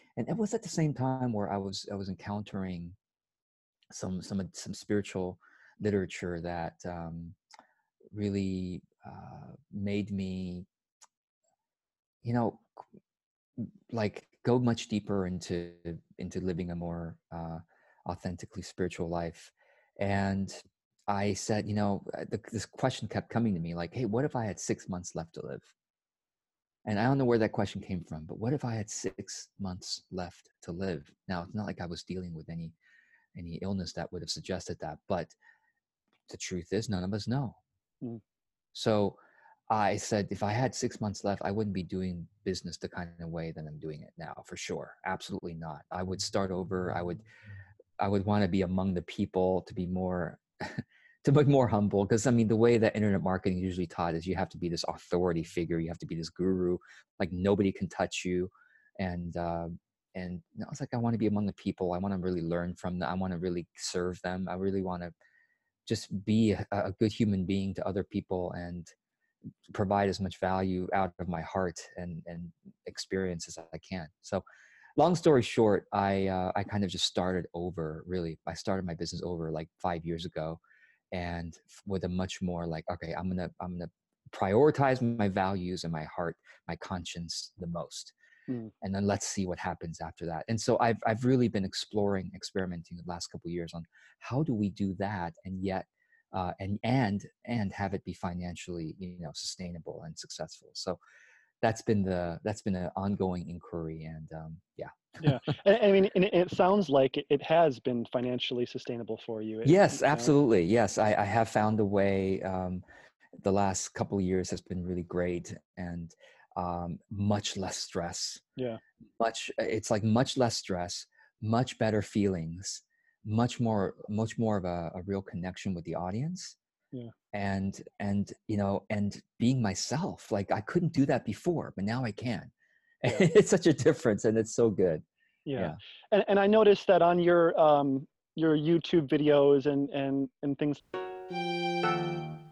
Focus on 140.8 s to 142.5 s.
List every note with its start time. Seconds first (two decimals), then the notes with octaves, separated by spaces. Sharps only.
140.94 F#4 A#4 C#5
141.31 F3 G5
141.83 D#2 A4 F#5 E6